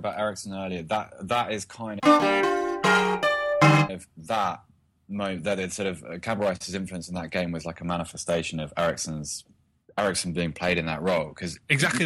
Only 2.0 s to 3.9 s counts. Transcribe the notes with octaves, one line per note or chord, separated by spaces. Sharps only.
B3 D4
G3 A#3
F4
F#3 G#4 A#4
D5
D3 G3